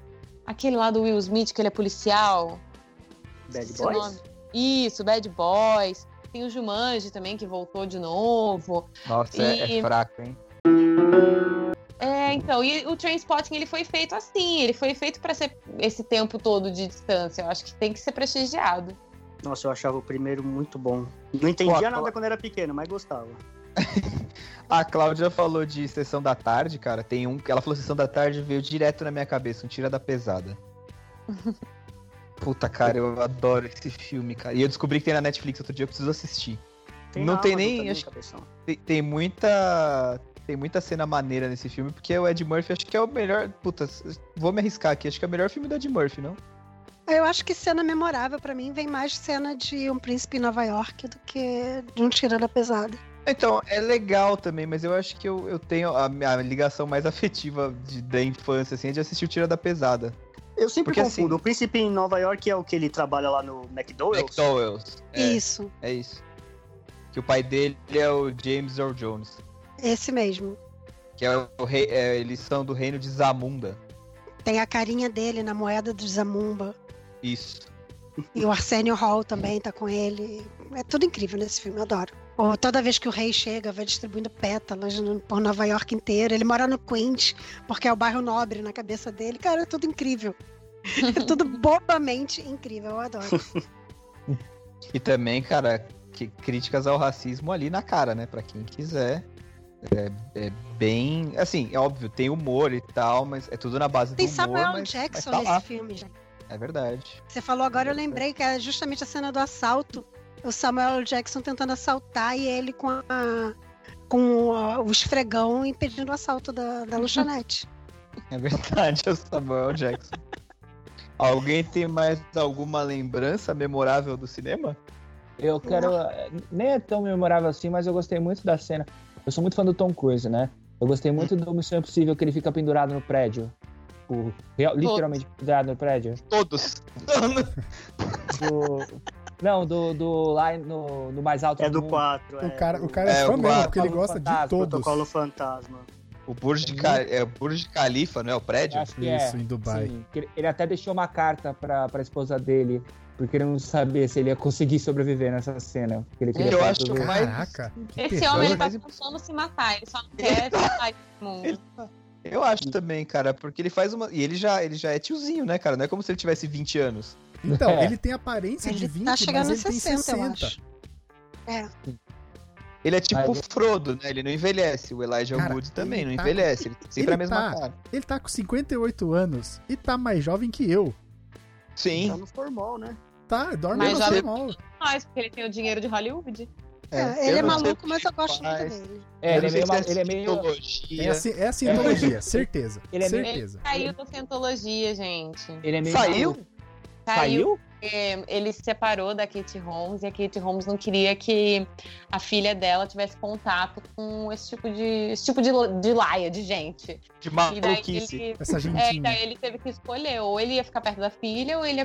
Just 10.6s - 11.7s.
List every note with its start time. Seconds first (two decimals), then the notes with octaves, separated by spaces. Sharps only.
10.65 E3
10.97 F3
11.13 F#3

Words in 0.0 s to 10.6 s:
Aquele lá do Will Smith, que ele é policial. Bad Boys? nome. Isso, Bad Boys. Tem o Jumanji também, que voltou de novo. Nossa, é, E- é fraco, hein?